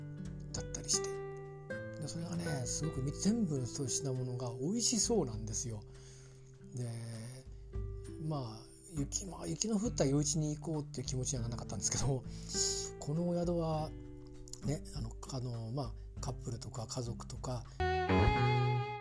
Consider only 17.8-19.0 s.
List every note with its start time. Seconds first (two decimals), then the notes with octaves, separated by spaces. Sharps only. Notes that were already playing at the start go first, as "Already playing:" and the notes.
Already playing: E2 F#4
18.09 F#2 G#4
18.18 E2
18.23 B2
18.27 C#3
18.35 B2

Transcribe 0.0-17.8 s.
だったりして。でそれがねすごく全部の品物が美味しそうなんですよ。でまあ雪,、まあ、雪の降った夜市に行こうっていう気持ちにはならなかったんですけどこのお宿はねあのあの、まあ、カップルとか家族とか